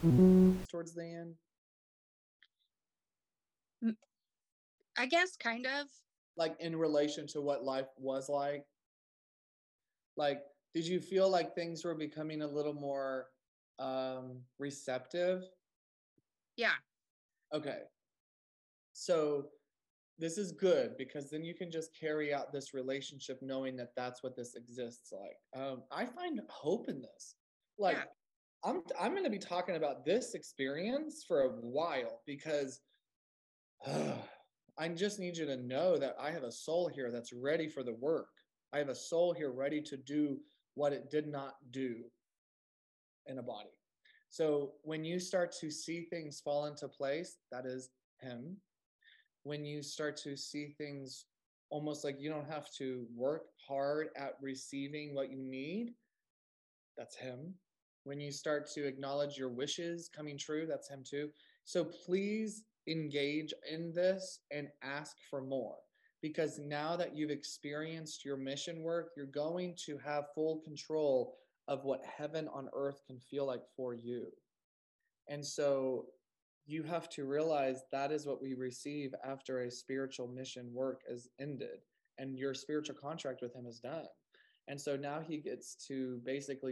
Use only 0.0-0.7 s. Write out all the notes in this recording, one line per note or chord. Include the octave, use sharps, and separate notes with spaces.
E3
B2
F#3